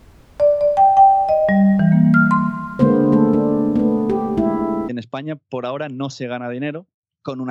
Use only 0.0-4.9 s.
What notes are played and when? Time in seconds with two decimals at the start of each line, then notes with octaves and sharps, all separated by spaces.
0.40 D5
0.61 D5
0.77 G5
0.97 G5
1.29 D#5
1.49 G3
1.79 E3
1.92 A#3
2.14 F6
2.31 C6
2.79 D3 G#3 A#3 B3 C5
3.12 A3 A4
3.33 D4
3.76 A3 B3
4.10 G4
4.37 G#3 E4